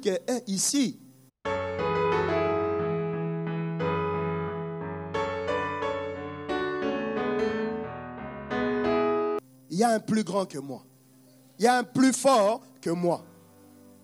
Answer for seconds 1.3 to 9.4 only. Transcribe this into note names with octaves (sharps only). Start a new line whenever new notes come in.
F#2 A4 C#5
E3 G#4 B4
G#4 B4
F#2 F#4 A4
E4 G#4
G#2
E3
E3
E3
F#2 G#4 B4
E3
E3
F#2
F#2 A4 C#5
D3 B4 D5
F#2 A4 C#5
D3
D3 D4 F#4
E2 A3 C#4
D3 G#3 B3
A3
E2
B2
C#2
B2 G#3 B3
B2 E4 G#4